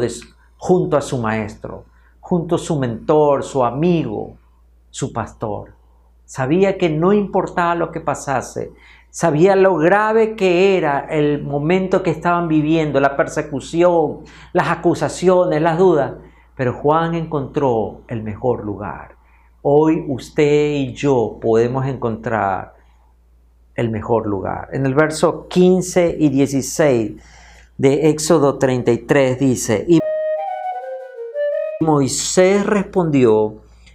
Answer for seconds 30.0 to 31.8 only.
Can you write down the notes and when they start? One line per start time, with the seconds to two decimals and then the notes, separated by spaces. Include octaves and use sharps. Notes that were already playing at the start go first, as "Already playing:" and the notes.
Already playing: D#5
30.37 G5
30.46 F#5
30.63 F#5
30.73 B4
30.81 C5
30.99 B4
31.16 A#4
31.33 D5
31.51 D#5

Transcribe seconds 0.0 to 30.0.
de, junto a su maestro, junto a su mentor, su amigo, su pastor. Sabía que no importaba lo que pasase, sabía lo grave que era el momento que estaban viviendo, la persecución, las acusaciones, las dudas, pero Juan encontró el mejor lugar. Hoy usted y yo podemos encontrar el mejor lugar. En el verso 15 y 16 de Éxodo 33 dice, y